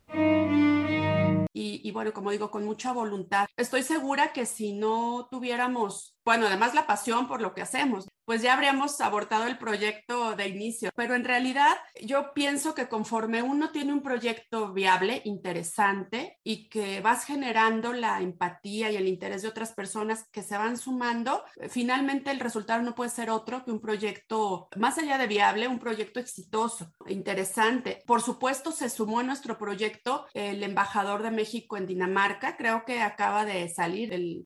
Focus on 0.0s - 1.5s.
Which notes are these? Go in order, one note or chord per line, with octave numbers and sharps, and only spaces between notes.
G2 E3 D#4
D4
G#2 D#3 F#3 D#4